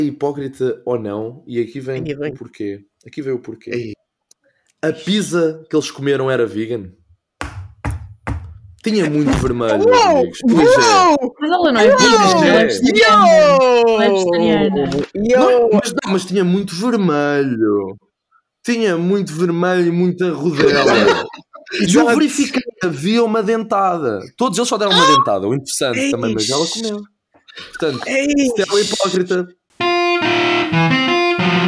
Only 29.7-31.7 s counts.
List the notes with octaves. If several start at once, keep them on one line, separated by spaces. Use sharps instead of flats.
F4
D#4 F4
E3
C4
F4
F3 F#3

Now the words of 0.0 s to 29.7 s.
hipócrita ou não? E aqui vem o porquê. Aqui vem o porquê. A pizza que eles comeram era vegan? Tinha muito vermelho, Uou! amigos. Pois é. Mas ela não é ela é vegetariana. É. Não, mas, não, mas tinha muito vermelho. Tinha muito vermelho e muita rodela. E eu verifiquei, havia uma dentada. Todos eles só deram uma dentada. O interessante Eish. também, mas ela comeu. Portanto, Ei! Stella hipócrita.